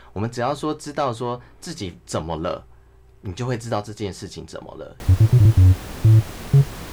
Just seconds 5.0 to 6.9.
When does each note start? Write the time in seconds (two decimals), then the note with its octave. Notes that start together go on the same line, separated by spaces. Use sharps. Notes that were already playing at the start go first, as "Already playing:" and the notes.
5.09 F#2
5.20 A2
5.33 B2
5.40 G#2
5.45 A2
5.57 F#2
6.04 A2
6.53 C#3